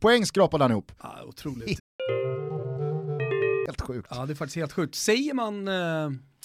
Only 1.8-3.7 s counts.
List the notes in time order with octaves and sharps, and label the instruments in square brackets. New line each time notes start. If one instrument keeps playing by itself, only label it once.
[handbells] C5
[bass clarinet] A#2 [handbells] G4 A#4
[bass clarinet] C3
D3
D#3
A#2
C3
D3
D#3
D3
[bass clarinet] C3 [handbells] A4
[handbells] G4
[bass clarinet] A#2 [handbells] A4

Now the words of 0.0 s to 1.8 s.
poäng skrapade han ihop. Ja, otroligt.